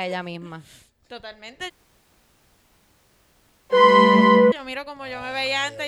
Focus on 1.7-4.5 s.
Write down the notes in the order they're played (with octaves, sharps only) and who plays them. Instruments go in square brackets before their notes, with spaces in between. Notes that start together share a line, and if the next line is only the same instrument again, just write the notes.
[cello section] G3 A3 [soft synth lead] B4 [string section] B5 C6